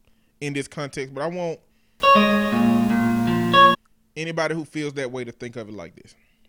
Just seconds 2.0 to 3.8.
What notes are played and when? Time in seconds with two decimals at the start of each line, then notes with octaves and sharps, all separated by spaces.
2.03 C#5
2.15 G#3 D#5
2.52 A#2
2.90 A#2
3.27 F3
3.54 C#5